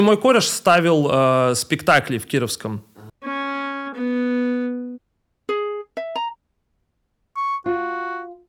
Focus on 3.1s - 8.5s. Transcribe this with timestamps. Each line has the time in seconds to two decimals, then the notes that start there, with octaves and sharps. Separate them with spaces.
3.23 C#4
3.94 B3
5.49 G#4
5.97 E5
6.16 A#5
7.36 C#6
7.66 F4 F#4